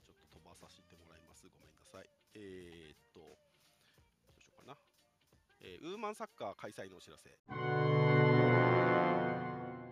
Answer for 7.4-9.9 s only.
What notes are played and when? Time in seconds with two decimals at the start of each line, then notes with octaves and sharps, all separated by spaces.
7.50 B2 D3 F#5 C6
8.34 F2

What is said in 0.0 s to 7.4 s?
ちょっと飛ばさせてもらいます。ごめんなさい。えー、っとかな。えーウーマンサッカー開催のお知らせ。